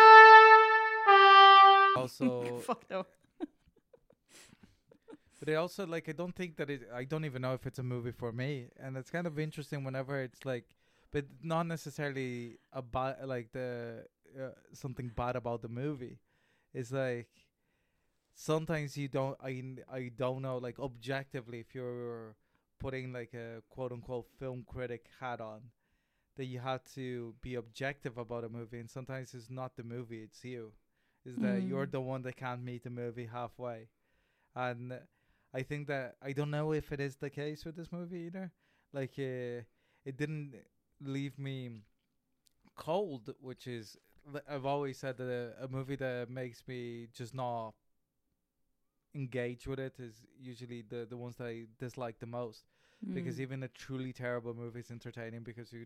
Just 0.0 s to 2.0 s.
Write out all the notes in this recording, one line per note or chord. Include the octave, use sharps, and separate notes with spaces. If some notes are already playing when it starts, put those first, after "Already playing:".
Already playing: A4
G4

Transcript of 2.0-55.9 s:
also Fuck no. but it also like I don't think that it. I don't even know if it's a movie for me, and it's kind of interesting whenever it's like, but not necessarily about like the uh, something bad about the movie. It's like sometimes you don't. I I don't know like objectively if you're putting like a quote unquote film critic hat on, that you have to be objective about a movie, and sometimes it's not the movie, it's you. Is that Mm. you're the one that can't meet the movie halfway, and I think that I don't know if it is the case with this movie either. Like, uh, it didn't leave me cold, which is I've always said that a, a movie that makes me just not engage with it is usually the the ones that I dislike the most. Because Mm. even a truly terrible movie is entertaining because you